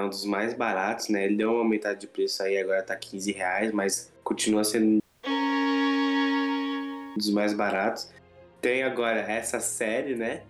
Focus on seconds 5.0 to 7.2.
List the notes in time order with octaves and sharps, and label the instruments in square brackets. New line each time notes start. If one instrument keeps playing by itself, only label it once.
[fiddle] C#4 A#4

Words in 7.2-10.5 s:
dos mais baratos tem agora essa série, né?